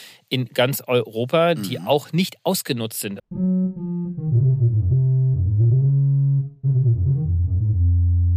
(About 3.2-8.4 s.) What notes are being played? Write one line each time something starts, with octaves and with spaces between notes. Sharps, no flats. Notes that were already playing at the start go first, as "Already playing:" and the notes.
F3
F#3
F3
D#3
A#2
C#3
C3
A#2
G#2
F#2
C3
F#2
G#2
A#2
C3
C#3
C#3
C3
A#2
F#2
C#3
D#3
F2
F2
F#2
G#2
F2